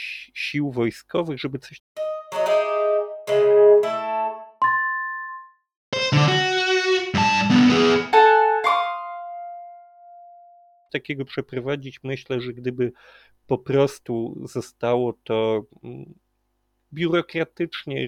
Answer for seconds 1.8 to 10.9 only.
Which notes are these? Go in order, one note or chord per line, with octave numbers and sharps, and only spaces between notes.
D#5
F#3 F#4 C#5 D#5
D#4 E4 G4 G#4
C#3 E3 G#3
A3 E4 A4 E5
C6 A6
C5
D3 D4
F#4
G2 A5
D3 B3
B3 G#4
A4 F#5 G#5
F5 C6 C#6 D#6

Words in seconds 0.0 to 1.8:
sił wojskowych, żeby coś